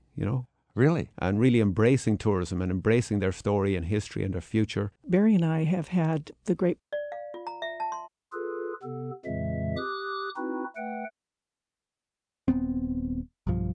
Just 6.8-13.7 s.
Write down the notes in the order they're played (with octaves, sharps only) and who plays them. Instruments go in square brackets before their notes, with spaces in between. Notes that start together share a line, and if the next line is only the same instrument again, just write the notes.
[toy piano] D5
F5
F4
A#5
E5
A5
C6
[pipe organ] F4 G#4 A4 B4
C3 B3 A4
F2 A#2 C#3 E3 G#3 E5
G4 D6 D#6 F#6
C4 D#4 E4 F#4 B4
A3 B4 F#5 G5
[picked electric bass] D#1 A2 B3 C4
B1 G2 F3